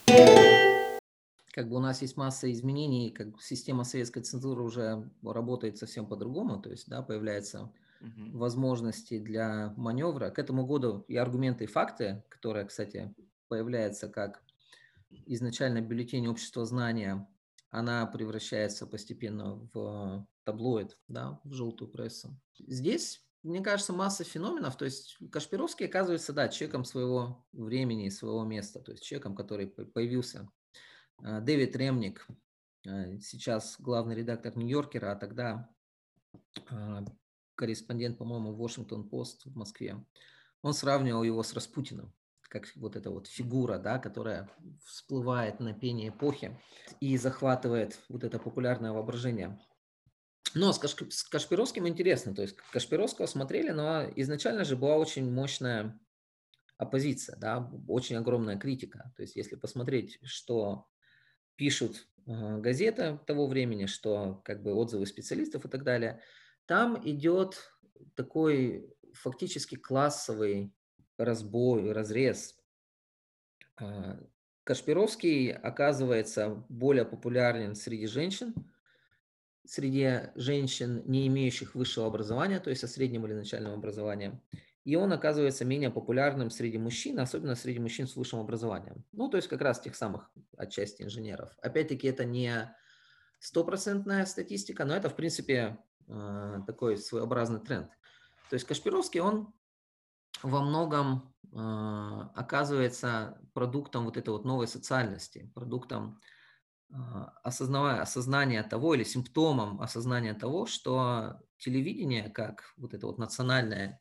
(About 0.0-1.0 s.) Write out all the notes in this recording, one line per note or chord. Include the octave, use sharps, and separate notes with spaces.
B3
E4
A4
G4